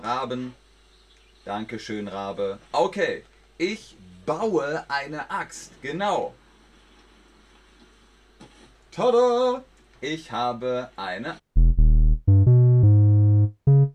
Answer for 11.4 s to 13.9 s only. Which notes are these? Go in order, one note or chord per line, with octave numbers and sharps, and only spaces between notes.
E1
D#1
G2
B2
G#2
C#3